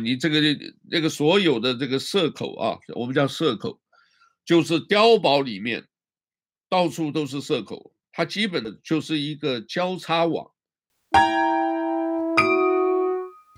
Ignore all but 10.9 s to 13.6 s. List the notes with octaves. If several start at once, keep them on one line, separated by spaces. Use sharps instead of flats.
E4 G5 A#5 G#6
F#4 D#6 D7